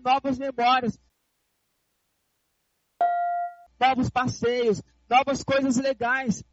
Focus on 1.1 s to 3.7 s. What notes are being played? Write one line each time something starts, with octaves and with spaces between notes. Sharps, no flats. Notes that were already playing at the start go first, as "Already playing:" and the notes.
F5